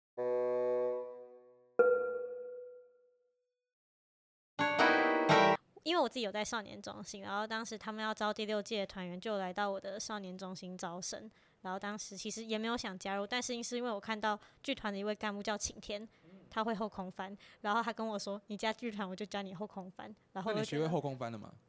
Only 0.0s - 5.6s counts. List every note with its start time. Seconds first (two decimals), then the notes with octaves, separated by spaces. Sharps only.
0.18 B2
1.79 B4
4.59 D4 C#5
4.79 A#3 B3 D#4 E4 F#4 G4
5.29 G3 A3 G4 A#4 E5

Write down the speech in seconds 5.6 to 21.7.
因为我自己有在少年中心，然后当时他们要招第六届的团员，就来到我的少年中心招生。然后当时其实也没有想加入，但是是因为我看到剧团的一位干部叫晴天，他会后空翻，然后他跟我说：“你加剧团，我就教你后空翻。”然后你学会后空翻了吗？